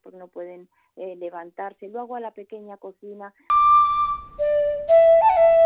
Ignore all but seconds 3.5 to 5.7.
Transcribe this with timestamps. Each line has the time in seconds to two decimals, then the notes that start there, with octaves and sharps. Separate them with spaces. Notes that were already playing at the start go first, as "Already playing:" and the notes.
Already playing: D6
4.39 D5
4.89 E5
5.21 A5
5.29 F#5
5.37 E5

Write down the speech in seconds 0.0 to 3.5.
porque no pueden eh, levantarse. Lo hago a la pequeña cocina